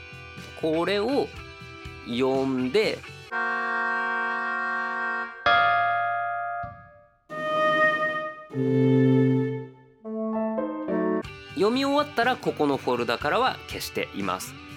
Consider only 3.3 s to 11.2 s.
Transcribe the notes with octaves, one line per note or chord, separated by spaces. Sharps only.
A#3 F#4 A#4 C5
D5 F5 D#6 G#6
D#5
C3 A4
A3
E5 A5
D#4 C5
F#3 A3 D#4 D5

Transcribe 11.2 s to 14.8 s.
読み終わったらここのフォルダからは消しています。